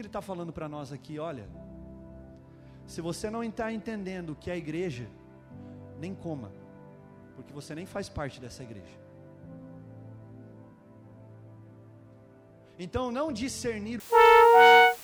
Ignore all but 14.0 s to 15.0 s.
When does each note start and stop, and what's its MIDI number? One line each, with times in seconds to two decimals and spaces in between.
14.12 14.47 69
14.12 14.88 70
14.54 14.90 78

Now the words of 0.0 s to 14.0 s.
ele está falando para nós aqui? Olha, se você não está entendendo o que é a igreja, nem coma, porque você nem faz parte dessa igreja. Então, não discernir